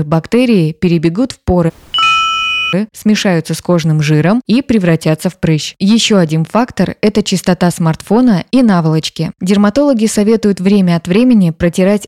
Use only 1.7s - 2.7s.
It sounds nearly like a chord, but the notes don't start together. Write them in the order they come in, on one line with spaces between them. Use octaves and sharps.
F#7 E6 D#7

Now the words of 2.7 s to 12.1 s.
споры, смешаются с кожным жиром и превратятся в прыщ. Еще один фактор– это чистота смартфона и наволочки. Дерматологи советуют время от времени протирать